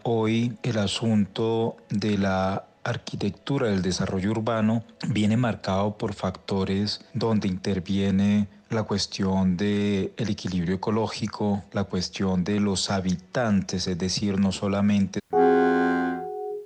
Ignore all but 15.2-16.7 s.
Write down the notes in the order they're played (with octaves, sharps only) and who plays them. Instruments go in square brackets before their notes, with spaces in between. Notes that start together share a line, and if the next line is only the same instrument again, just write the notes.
[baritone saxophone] F2 [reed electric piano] F#4 F#5 [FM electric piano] G#4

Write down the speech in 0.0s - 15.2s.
hoy el asunto de la arquitectura del desarrollo urbano viene marcado por factores donde interviene la cuestión del el equilibrio ecológico, la cuestión de los habitantes, es decir, no solamente